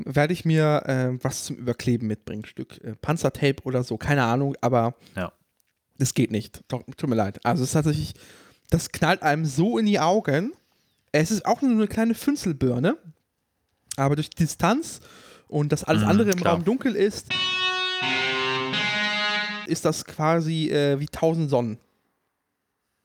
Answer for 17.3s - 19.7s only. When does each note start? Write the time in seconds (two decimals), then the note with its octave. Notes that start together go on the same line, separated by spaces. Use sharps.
17.31 F#4
18.02 C3
18.73 G#3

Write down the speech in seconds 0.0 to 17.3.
werde ich mir ähm, was zum Überkleben mitbringen. Stück äh, Panzertape oder so, keine Ahnung, aber Ja. das geht nicht. Tut mir leid. Also es ist tatsächlich, das knallt einem so in die Augen. Es ist auch nur eine kleine Fünzelbirne, aber durch Distanz und dass alles Mhm, andere im klar. Raum dunkel ist,